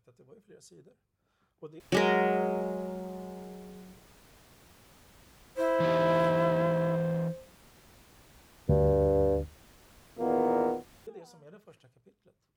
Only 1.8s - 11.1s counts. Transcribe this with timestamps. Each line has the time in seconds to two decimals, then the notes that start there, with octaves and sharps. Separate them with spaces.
1.92 F#3 G#3 A#4
5.57 E4 C5
5.80 E3 D#4 G4
8.69 D2 G2
10.18 E2 A#2 D#3 A#3 B3